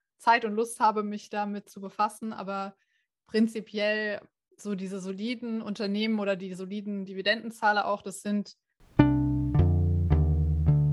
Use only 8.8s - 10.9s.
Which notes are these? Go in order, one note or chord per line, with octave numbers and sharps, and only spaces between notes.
C2 C3 D4
F2 D3
D#2 D3
D2 D3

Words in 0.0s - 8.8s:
Zeit und Lust habe, mich damit zu befassen, aber prinzipiell so diese soliden Unternehmen oder die soliden Dividendenzahler auch, das sind